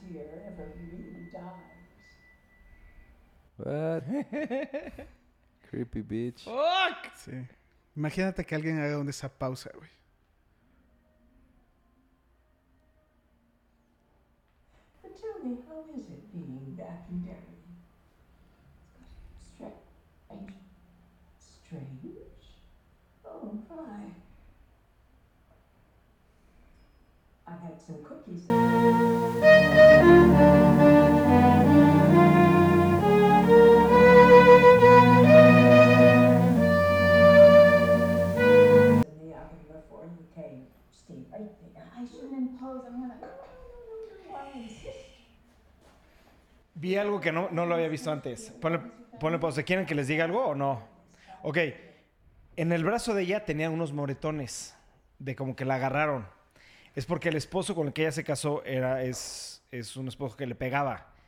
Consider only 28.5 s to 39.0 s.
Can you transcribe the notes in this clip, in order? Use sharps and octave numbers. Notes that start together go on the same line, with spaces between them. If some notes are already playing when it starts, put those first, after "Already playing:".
Already playing: A#2 F3 A#3 A#4
D#2 D3 F#3 A#3 D#5
D#5
F4
D4
D4
F#2 D#3 G#3 B3
D4
F4
D2 D3 F#3 A#3 G#4
A#4
B4
A#2 F3 B3 B4
D#5
D#5
F#2 F3 A#3 D5
G#2 D#3 A#3 B4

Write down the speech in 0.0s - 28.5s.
here ever really dies. What? Creepy bitch. Fuck. Sí. Imagínate que alguien haga una esa pausa, güey. But tell me, how is it being back in Derry? Strange. Strange? I had some cookies